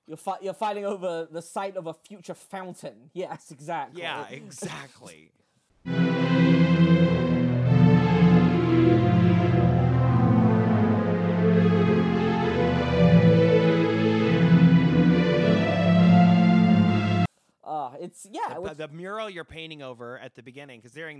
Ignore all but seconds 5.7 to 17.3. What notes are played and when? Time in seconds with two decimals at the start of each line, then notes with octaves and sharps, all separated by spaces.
5.84 F2 C3 E3 B4
6.14 C5
6.44 F2 E3
7.03 E2 B2
7.63 E2 D3 F3 A4
7.93 G#4
8.22 E2 B2 F4
8.52 E4
8.82 G#2 F3 F4
9.12 E4
9.41 E2 B2
9.72 C4
10.01 A2 F3 B3
10.31 A3
10.61 G#2 F3 G#3
11.20 G#2 F3 A3
11.51 G#4
11.80 F2 C3 F3 G#4
12.10 A4
12.40 E2 C3 F3 B4
12.70 D5
12.99 A2 E3 B4
13.29 A4
13.59 A2 E3 G#4
13.90 A4
14.18 F2 C3 E3 B4
14.48 B4
14.78 E2 D3 F3 B4
15.08 D5
15.38 G#2 F3 E5
15.97 A2 F3 F5
16.57 G#2 F3
16.86 E5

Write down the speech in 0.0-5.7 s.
you're, fi- you're fighting over the site of a future fountain yes exactly Yeah, exactly.